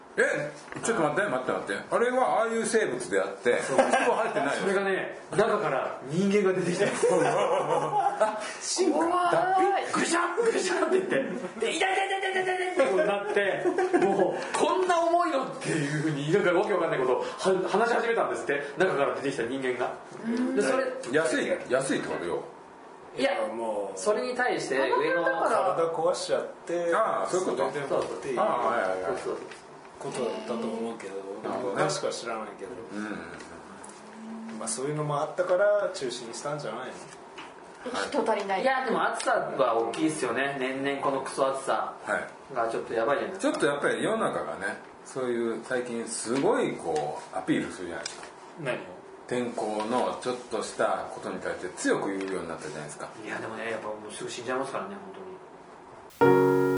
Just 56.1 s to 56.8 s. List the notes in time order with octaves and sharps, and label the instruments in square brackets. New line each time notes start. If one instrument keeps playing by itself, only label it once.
[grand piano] C#3 F#3 A#4